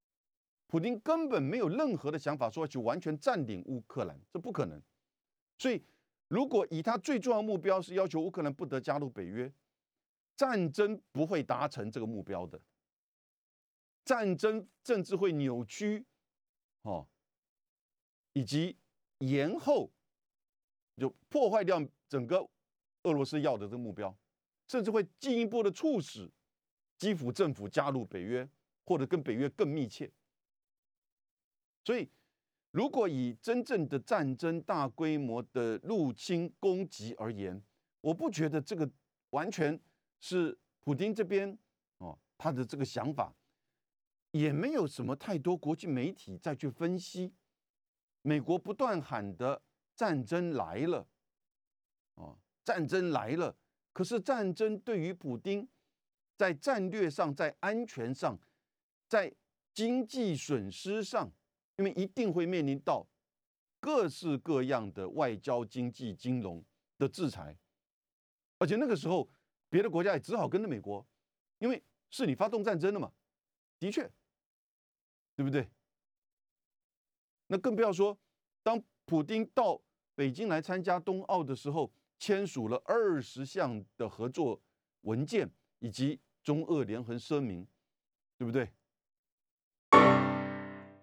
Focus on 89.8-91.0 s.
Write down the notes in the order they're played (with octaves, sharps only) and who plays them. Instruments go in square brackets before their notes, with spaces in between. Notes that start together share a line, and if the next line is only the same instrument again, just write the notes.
[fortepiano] G2 C3 G3 A4 C#6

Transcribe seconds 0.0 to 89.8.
普京根本没有任何的想法说要去完全占领乌克兰，这不可能。所以，如果以他最重要目标是要求乌克兰不得加入北约，战争不会达成这个目标的。战争甚至会扭曲，哦，以及延后，就破坏掉整个俄罗斯要的这个目标，甚至会进一步的促使基辅政府加入北约，或者跟北约更密切。所以，如果以真正的战争、大规模的入侵攻击而言，我不觉得这个完全是普京这边哦他的这个想法。也没有什么太多国际媒体再去分析，美国不断喊的战争来了，哦，战争来了。可是战争对于普京，在战略上、在安全上、在经济损失上，因为一定会面临到各式各样的外交、经济、金融的制裁，而且那个时候别的国家也只好跟着美国，因为是你发动战争的嘛，的确。对不对？那更不要说，当普京到北京来参加冬奥的时候，签署了二十项的合作文件以及中俄联合声明，对不对？